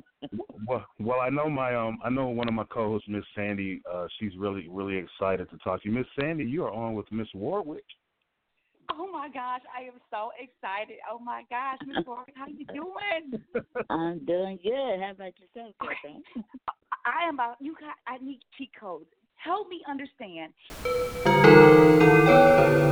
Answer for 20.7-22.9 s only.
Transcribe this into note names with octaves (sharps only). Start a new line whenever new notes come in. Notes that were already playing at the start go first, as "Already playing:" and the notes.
B4
D3 G3 F4 F6
E3 D#4 A4 A#4 A#5
D#3 E4 A4 D#7
B3 B4 C#5 G5
D3 E4 C5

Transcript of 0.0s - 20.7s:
Well, well, I know my um, I know one of my co-hosts, Miss Sandy. Uh, she's really, really excited to talk to you, Miss Sandy. You are on with Miss Warwick. Oh my gosh, I am so excited. Oh my gosh, Miss Warwick, how you doing? I'm doing good. How about yourself, girlfriend? I am about you. Got, I need cheat codes. Help me understand,